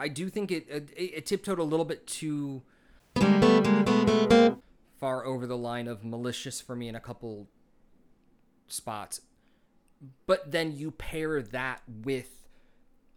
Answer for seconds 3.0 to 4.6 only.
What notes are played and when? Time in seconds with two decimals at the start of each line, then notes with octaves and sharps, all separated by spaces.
3.16 B3
3.20 D3 G3 G#3 A#3
3.42 A3 B3
3.64 G#3 A#3
3.86 B2 G#3 A3 B3
4.08 A3 B3
4.31 A#3 C4